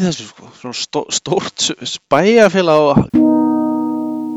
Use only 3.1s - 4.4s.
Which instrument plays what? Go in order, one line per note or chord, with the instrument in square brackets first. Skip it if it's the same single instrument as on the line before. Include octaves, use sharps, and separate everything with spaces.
[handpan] B3 D#4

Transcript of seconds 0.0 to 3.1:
þessu sko. Svona stó, stórt spæjafélag og